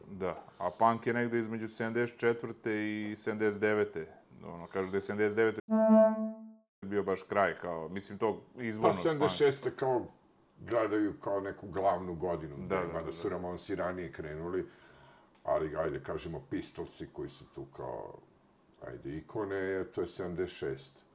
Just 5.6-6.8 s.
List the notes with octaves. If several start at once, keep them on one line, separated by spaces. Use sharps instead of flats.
A3
A3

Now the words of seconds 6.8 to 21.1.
bio baš kraj, kao, mislim, tog Pa izvornog punka. 76. kao gledaju kao neku glavnu godinu, da, da, da, da, su Ramonsi ranije krenuli, ali ajde kažemo Pistolsi koji su tu kao, ajde, ikone, to je 76.